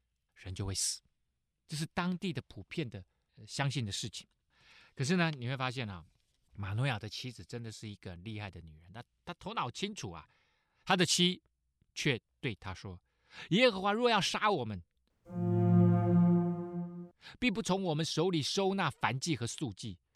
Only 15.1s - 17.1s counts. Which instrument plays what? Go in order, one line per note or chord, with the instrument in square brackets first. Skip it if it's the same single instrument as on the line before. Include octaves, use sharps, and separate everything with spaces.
[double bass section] A2 F3